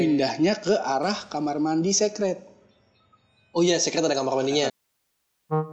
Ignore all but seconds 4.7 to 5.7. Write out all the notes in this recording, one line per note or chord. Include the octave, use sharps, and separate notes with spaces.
D#3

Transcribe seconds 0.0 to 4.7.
Pindahnya ke arah kamar mandi secret. Oh iya, secret ada kamar mandinya.